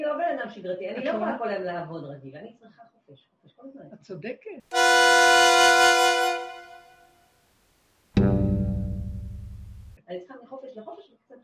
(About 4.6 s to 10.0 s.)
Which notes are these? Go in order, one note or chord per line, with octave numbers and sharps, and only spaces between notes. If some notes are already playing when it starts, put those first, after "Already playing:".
F4 B4 F#5
D1 B1 G2 G3